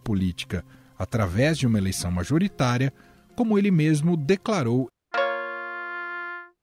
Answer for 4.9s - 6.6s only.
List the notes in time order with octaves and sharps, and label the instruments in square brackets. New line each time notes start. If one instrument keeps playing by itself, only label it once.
[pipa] A#3 C#5 [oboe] F4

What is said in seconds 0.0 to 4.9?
política através de uma eleição majoritária como ele mesmo declarou